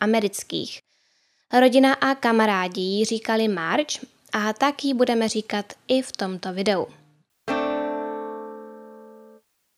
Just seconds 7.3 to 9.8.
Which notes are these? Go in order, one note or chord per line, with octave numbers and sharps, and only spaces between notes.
A3 C4 D4